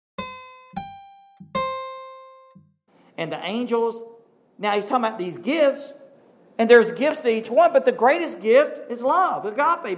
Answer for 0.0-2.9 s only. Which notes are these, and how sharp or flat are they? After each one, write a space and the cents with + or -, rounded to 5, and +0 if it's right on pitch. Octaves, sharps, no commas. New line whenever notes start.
C5 -40
G5 +15
C5 +5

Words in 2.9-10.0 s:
and the angels, now he's talking about these gifts, and there's gifts to each one, but the greatest gift is love, agape.